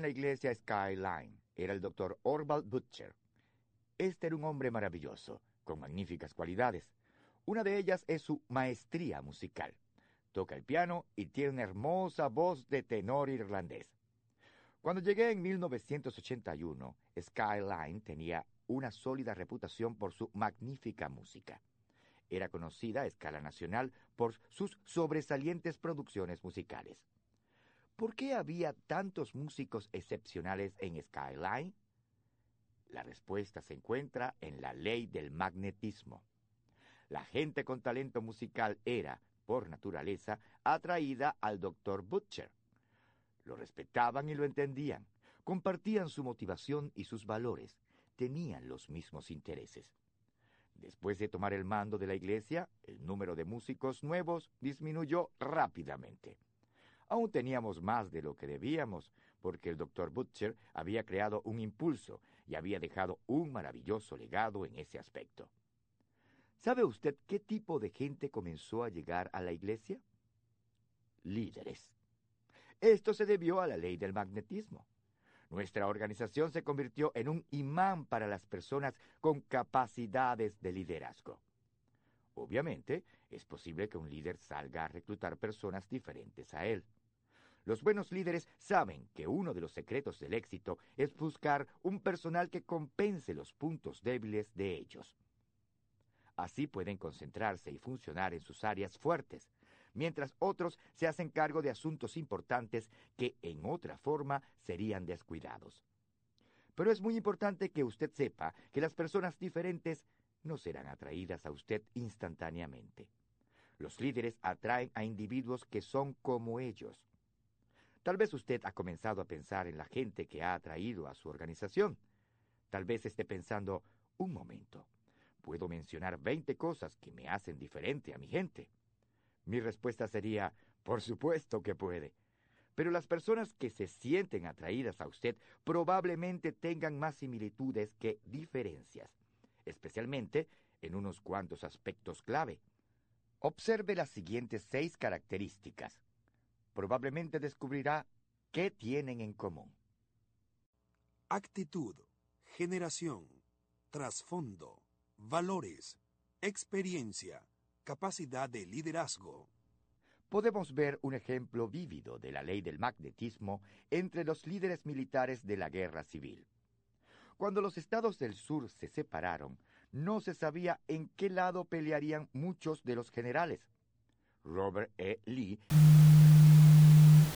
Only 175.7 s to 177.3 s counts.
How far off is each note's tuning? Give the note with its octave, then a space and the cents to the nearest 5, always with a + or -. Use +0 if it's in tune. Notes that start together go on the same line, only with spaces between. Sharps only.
D#3 -35